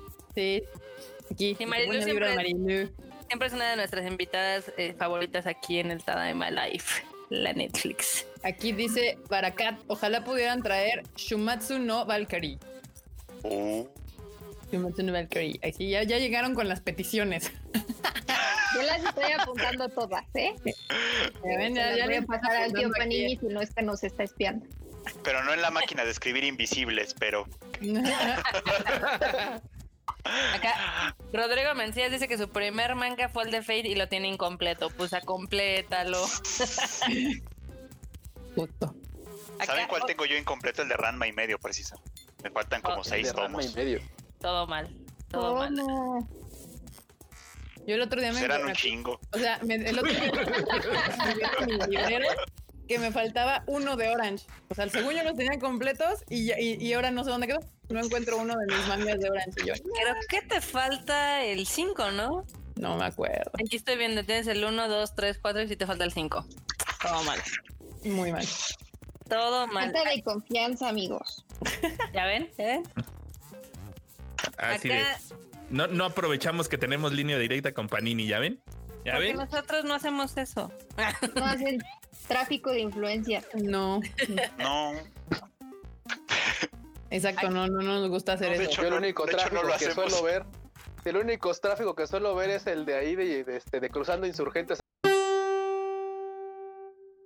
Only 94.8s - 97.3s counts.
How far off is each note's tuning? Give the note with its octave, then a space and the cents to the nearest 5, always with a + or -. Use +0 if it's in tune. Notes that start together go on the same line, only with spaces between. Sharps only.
G4 -20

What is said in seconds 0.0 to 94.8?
Sí, aquí. Sí, Marilu siempre, siempre, es una de nuestras invitadas eh, favoritas aquí en el Tadaima Life, la Netflix. Aquí dice Barakat, ojalá pudieran traer Shumatsu no Valkyrie. Oh. Valkyrie. Así ya, ya llegaron con las peticiones. Yo las estoy apuntando todas, ¿eh? Ya, ven, ya, ya voy a pasar al tío Panini si no es que nos está espiando. Pero no en la máquina de escribir invisibles, pero. Acá, Rodrigo Mencías dice que su primer manga fue el de Fate y lo tiene incompleto. Pues a complétalo. ¿Saben cuál tengo yo incompleto? El de Ranma y medio, preciso. Me faltan como oh, seis tomos. Todo mal. Todo mal. Yo el otro día me. Eran un chingo. O sea, el otro día me que me faltaba uno de Orange. O sea, el segundo los tenía completos y, y, ahora no sé dónde quedó. No encuentro uno de mis mangas de Orange. Y yo, Pero ¿qué te falta el 5, no? No me acuerdo. Aquí estoy viendo, tienes el 1, 2, 3, 4 y si te falta el 5. Todo mal. Muy mal. Todo mal. Falta de confianza, amigos. ¿Ya ven? ¿Ya ven? Así no, no aprovechamos que tenemos línea directa con Panini, ¿ya ven? ¿Ya Porque nosotros no hacemos eso. No hacen tráfico de influencia. No. No. Exacto, no, no, no nos gusta hacer eso. Yo el único tráfico que suelo ver, el único tráfico que suelo ver es el de ahí de, este, de cruzando insurgentes